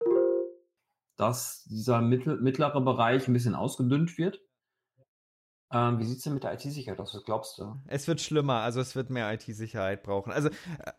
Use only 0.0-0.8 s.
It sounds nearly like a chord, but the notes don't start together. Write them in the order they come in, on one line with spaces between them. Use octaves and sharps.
A#4 F4 G4 C5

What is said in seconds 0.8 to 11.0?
dass dieser mittlere Bereich ein bisschen ausgedünnt wird. Ähm, wie sieht's denn mit der IT-Sicherheit aus? Was glaubst du? Es wird schlimmer, also es wird mehr IT-Sicherheit brauchen. Also äh,